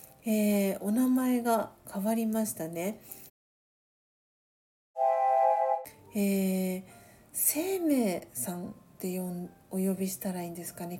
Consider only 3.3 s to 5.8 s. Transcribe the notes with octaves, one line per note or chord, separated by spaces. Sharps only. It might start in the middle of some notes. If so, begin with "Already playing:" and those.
C5 E5 G5 G#5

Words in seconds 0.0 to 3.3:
えー、お名前が変わりましたね。